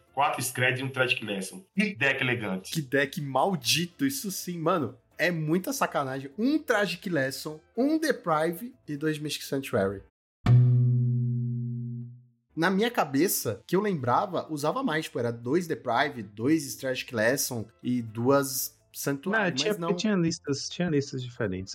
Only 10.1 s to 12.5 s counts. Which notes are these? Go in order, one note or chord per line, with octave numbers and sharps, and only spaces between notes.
B2 A#3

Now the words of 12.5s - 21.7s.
Na minha cabeça, que eu lembrava, usava mais. Tipo, era dois Deprive, dois Tragic Lesson e duas Não, Sanctuary. tinha, não. porque tinha listas, tinha listas diferentes.